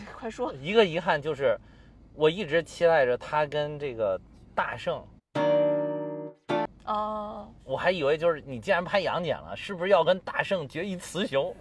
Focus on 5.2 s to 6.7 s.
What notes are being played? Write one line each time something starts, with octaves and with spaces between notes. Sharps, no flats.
D#3 F#3 A#3 D4
E3 A3 D4 F4 A4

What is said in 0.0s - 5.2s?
快说一个遗憾就是，我一直期待着他跟这个大圣，